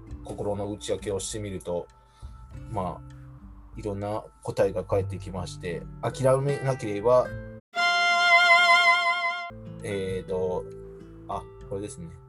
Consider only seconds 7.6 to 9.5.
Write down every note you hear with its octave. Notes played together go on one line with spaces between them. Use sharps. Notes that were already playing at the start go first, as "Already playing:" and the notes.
F5 C6